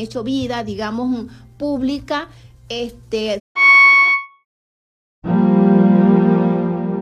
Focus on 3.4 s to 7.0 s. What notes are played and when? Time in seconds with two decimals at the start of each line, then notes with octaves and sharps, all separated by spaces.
3.58 C#6
5.26 F3 G3 A#3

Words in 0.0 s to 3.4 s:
hecho vida, digamos, pública, este,